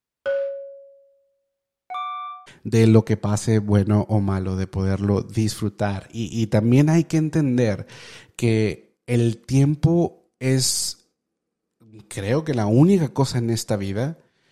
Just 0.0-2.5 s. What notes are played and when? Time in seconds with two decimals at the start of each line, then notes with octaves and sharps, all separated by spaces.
0.26 C#5
1.90 F#5 D6